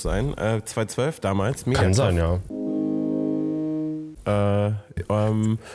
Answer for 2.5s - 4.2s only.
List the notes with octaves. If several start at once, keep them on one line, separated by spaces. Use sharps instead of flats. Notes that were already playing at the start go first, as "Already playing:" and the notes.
Already playing: G#2 G#3 C4 D#4
D#3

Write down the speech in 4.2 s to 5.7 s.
ja. Äh, ähm,